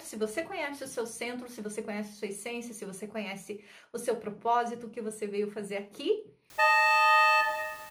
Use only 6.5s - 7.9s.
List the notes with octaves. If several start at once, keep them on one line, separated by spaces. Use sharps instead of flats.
D#5 A5